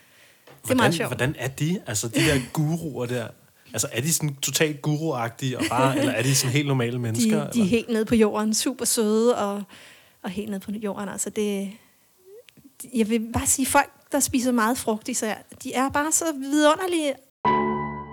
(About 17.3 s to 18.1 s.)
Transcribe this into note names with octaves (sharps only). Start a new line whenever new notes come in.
D2 B5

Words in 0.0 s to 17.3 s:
det er meget Hvordan, sjovt. hvordan er de? Altså, de der guruer der. Altså, er de sådan totalt guruagtige, og bare, eller er de sådan helt normale mennesker? de, de er helt nede på jorden, super søde og, og helt nede på jorden. Altså det, jeg vil bare sige, folk, der spiser meget frugt især, de er bare så vidunderligt